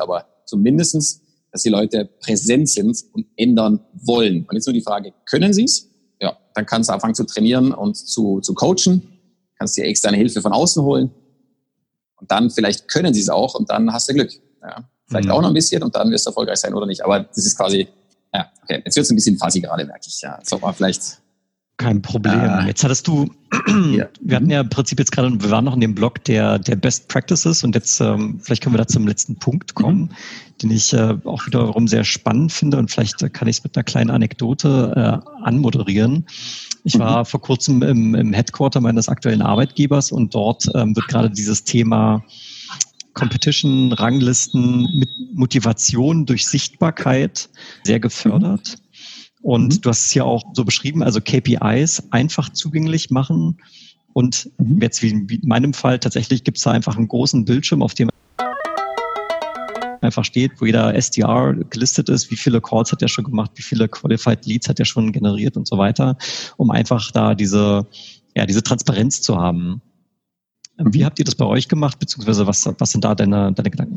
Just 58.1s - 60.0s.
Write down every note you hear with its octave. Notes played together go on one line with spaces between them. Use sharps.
B3 E5
D#5
C#5
E4 D#5
G4 E5
A#4
G#4
E4
D#4
B3
G#3
A#3
B3